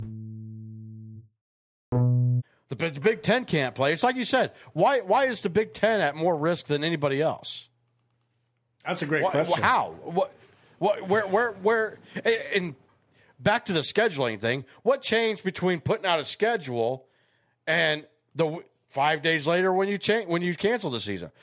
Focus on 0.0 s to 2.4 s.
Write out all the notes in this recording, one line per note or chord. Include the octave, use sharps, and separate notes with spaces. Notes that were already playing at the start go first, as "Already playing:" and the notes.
Already playing: A2
B2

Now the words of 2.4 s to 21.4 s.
The, the Big Ten can't play. It's like you said. Why why is the Big Ten at more risk than anybody else? That's a great why, question. How? What? What? Where? Where? Where? And back to the scheduling thing. What changed between putting out a schedule and the five days later when you change when you cancel the season?